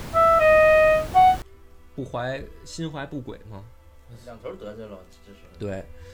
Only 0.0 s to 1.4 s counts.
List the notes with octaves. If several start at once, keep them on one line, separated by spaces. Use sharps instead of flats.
E5
D#5
F#5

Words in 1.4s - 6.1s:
不怀心怀不轨吗？两头得罪了，这是对，